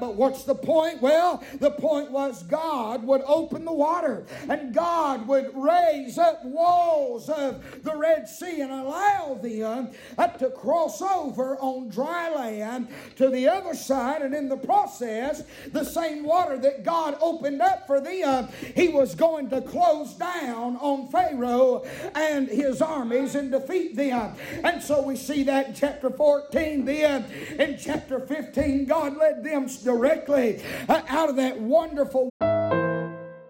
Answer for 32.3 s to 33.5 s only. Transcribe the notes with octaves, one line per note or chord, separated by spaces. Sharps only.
G#2 E5
E3 A#3 C5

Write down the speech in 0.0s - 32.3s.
but what's the point? Well, the point was God would open the water and God would raise up walls of the Red Sea and allow them uh, to cross over on dry land to the other side. And in the process, the same water that God opened up for them, He was going to close down on Pharaoh and his armies and defeat them. And so we see that in chapter 14. Then in chapter 15, God led them directly uh, out of that wonderful